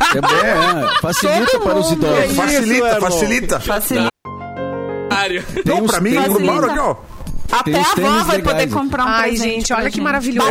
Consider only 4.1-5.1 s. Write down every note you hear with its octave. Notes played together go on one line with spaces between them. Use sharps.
F#1 C6
F5
F#2 C#3 C5
A#4
G#4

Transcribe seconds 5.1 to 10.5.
Otário. Não, pra mim e pro. Mauro aqui, ó. Até a avó vai poder comprar um Ai, presente gente, olha que maravilhoso.